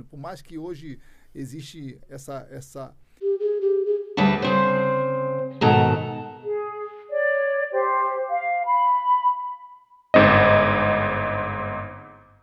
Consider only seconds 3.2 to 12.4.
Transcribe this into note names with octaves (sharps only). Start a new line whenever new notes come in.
G4
G#4
G4
G#4
D2 G3 B4 E5 A5
C#3 C4 C5
G#2 B2 D#3 A4 A5 A#5
G#4
C#5 D5
G4 C5
F5
B5
G1 G#2 C4 D#5